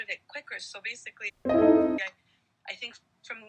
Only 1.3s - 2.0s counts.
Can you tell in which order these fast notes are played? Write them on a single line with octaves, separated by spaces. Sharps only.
C4 D#5 E4 A4 D#4